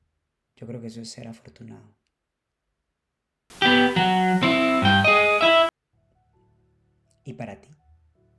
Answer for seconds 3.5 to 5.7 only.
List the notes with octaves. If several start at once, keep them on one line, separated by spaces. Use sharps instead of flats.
B3 G4
F#3
C4 E4
G2 G5
G#4 D#5
E4 E5